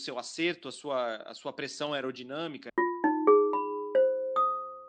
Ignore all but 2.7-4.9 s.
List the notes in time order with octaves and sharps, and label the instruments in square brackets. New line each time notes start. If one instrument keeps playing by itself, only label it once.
[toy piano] F4
D#4
G#4
B5
C5
D#6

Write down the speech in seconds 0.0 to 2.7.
seu acerto, a sua, a sua pressão aerodinâmica,